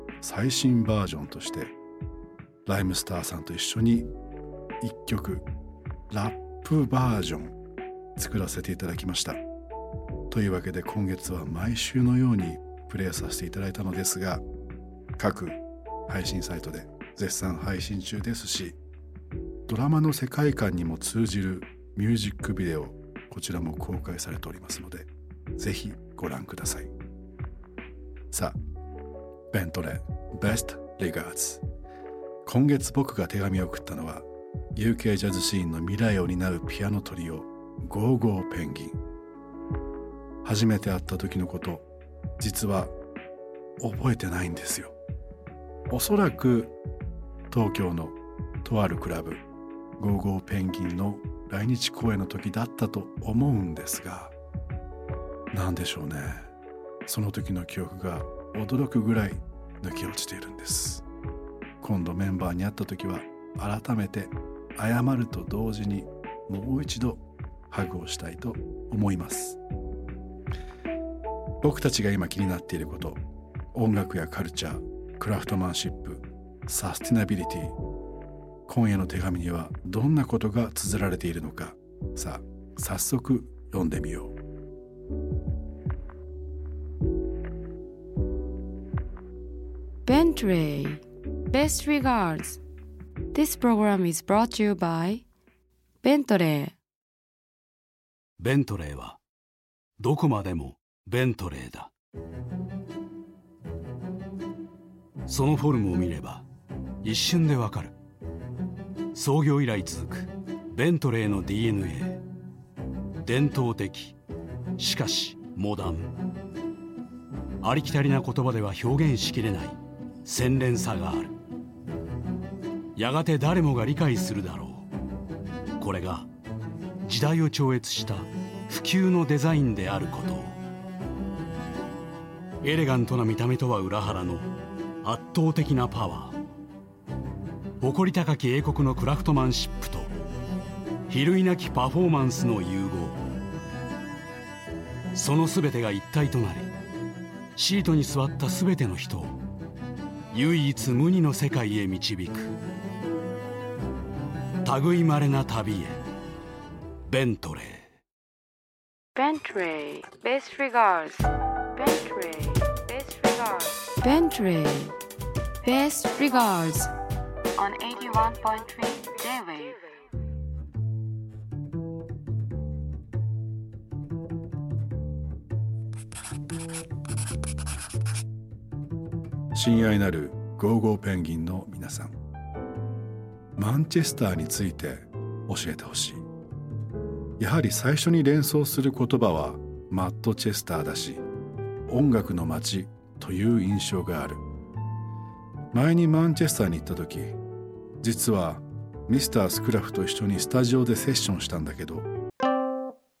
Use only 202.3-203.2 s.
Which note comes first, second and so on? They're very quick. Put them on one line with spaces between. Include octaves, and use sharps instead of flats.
C5 C4 D5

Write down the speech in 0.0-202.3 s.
最新バージョンとして ライムスターさんと一緒に1 曲ラップバージョン作らせていただきました。というわけで今月は毎週のようにプレイさせていただいたのですが各配信サイトで絶賛配信中ですしドラマの世界観にも通じるミュージックビデオこちらも公開されておりますのでぜひご覧ください。さあ ベントレー Best Regards 今月僕が手紙を送ったのは UK ジャズシーンの未来を担うピアノトリオ ゴーゴーペンギン。初めて会った時のこと実は覚えてないんですよ。おそらく東京のとあるクラブゴーゴーペンギンの来日公演の時だったと思うんですが何でしょうね。その時の記憶が驚くぐらい抜け落ちているんです。今度メンバーに会った時は改めて謝ると同時にもう一度ハグをしたいと思います。僕たちが今気になっていること音楽やカルチャークラフトマンシップサスティナビリティ今夜の手紙にはどんなことが綴られているのかさあ早速読んでみよう「Bentley. Best regards. This program is brought to you by ベントレーベントレーはどこまでもベントレーだ。そのフォルムを見れば一瞬でわかる。創業以来続く ベントレーの DNA 伝統的しかしモダン。ありきたりな言葉では表現しきれない洗練さがある。やがて誰もが理解するだろう。これが時代を超越した普及のデザインであること。をエレガントな見た目とは裏腹の圧倒的なパワー。誇り高き英国のクラフトマンシップと比類なきパフォーマンスの融合。その全てが一体となりシートに座った全ての人を唯一無二の世界へ導く類まれな旅へベントレー Bentley Best regards Bentley Best regards Bentley Best regards on 81.3 J-Wave 親愛なるゴーゴーペンギンの皆さん。マンチェスターについて教えてほしい。やはり最初に連想する言葉はマッドチェスターだし音楽の街という印象がある。前にマンチェスターに行った時実はミスタースクラフと一緒にスタジオでセッションしたんだけど